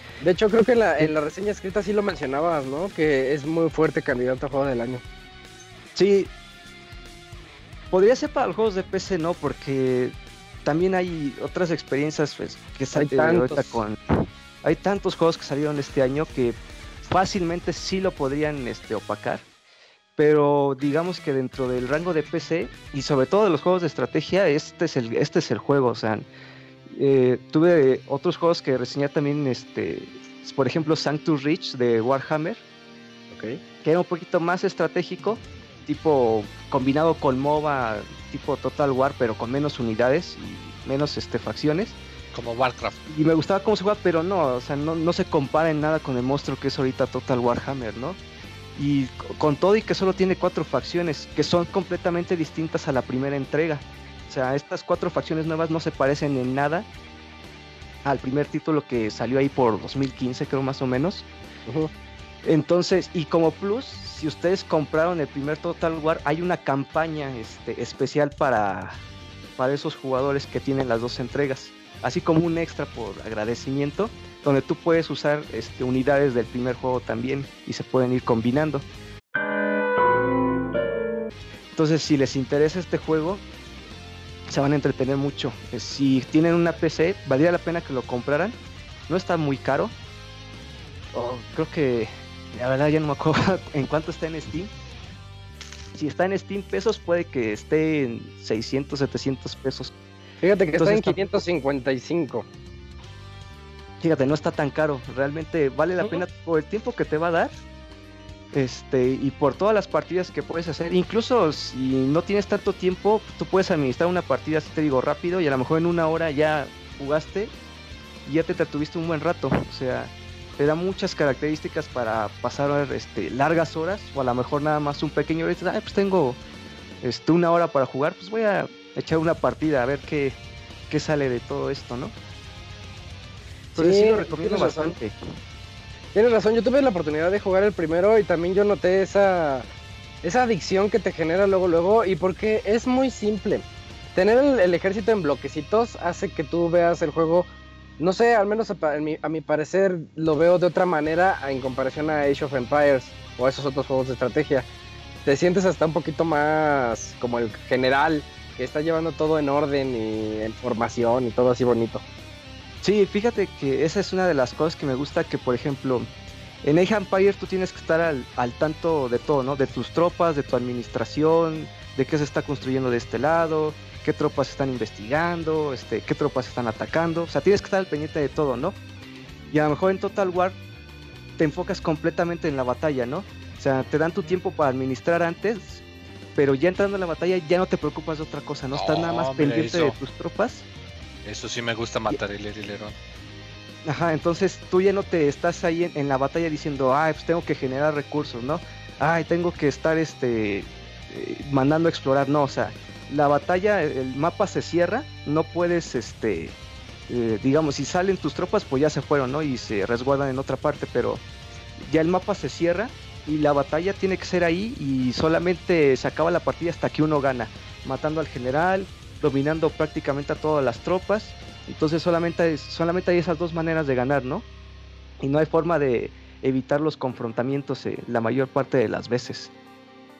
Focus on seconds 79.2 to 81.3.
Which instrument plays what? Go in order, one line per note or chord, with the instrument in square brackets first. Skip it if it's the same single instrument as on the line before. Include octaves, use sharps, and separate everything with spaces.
[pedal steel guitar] G#3 D4 G6 [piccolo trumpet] B4
[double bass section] A#1 E3 C4 [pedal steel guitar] F4 F#4 A4 [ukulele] B5
[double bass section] A3 [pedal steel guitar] A#4 [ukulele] C#5 D5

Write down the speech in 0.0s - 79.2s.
De hecho, creo que en la, en la reseña escrita sí lo mencionabas, ¿no? Que es muy fuerte candidato a juego del año. Sí. Podría ser para los juegos de PC, no, porque también hay otras experiencias pues, que salen ahorita con. Hay tantos juegos que salieron este año que fácilmente sí lo podrían este, opacar. Pero digamos que dentro del rango de PC y sobre todo de los juegos de estrategia, este es el, este es el juego. O sea, eh, tuve otros juegos que reseñé también, este, por ejemplo, Sanctus Reach de Warhammer que era un poquito más estratégico, tipo combinado con MOBA, tipo Total War, pero con menos unidades y menos este, facciones. Como Warcraft. Y me gustaba cómo se juega, pero no, o sea, no, no se compara en nada con el monstruo que es ahorita Total Warhammer, ¿no? Y co- con todo y que solo tiene cuatro facciones, que son completamente distintas a la primera entrega. O sea, estas cuatro facciones nuevas no se parecen en nada al primer título que salió ahí por 2015, creo más o menos. Entonces, y como plus, si ustedes compraron el primer Total War, hay una campaña este, especial para, para esos jugadores que tienen las dos entregas. Así como un extra por agradecimiento, donde tú puedes usar este, unidades del primer juego también y se pueden ir combinando.